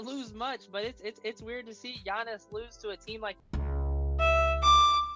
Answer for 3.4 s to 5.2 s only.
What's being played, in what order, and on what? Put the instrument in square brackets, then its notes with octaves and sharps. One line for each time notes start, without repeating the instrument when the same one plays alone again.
[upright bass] C#2
[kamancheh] E5
D6